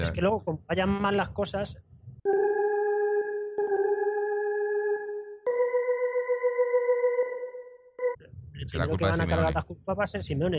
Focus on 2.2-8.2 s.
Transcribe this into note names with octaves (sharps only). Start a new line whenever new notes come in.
G4
G#4
G#4
G4
G#4
B4
B4